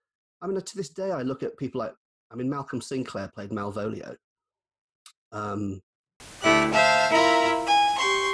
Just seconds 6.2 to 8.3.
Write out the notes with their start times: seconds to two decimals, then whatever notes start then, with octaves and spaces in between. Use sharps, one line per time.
6.42 D2 A3 E4 G4 F#6
6.72 C5 E5 F5 A5
7.11 E4 F4 A#4 E5 A#5 B5
7.66 G#5
7.97 G4 C6 C#6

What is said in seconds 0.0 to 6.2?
I mean, to this day, I look at people like, I mean, Malcolm Sinclair played Malvolio. Um,